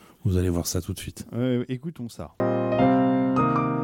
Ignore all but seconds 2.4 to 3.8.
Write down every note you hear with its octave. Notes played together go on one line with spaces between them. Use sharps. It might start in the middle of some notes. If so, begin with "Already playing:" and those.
Already playing: A#2 G3 C4 D#5
D#5
C3 G3 C4 F5
C3 D#3 A#3 D#6
D6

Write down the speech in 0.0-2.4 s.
Vous allez voir ça tout de suite. Euh, Écoutons ça.